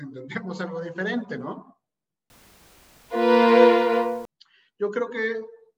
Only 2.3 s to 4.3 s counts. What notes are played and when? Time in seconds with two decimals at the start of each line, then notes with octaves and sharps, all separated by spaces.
3.12 A#3 F4 B4